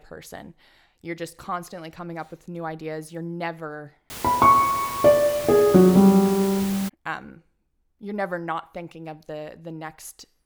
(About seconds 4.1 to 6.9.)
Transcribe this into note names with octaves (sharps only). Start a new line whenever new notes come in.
B5
C#6
D5
G#4
F#3
G3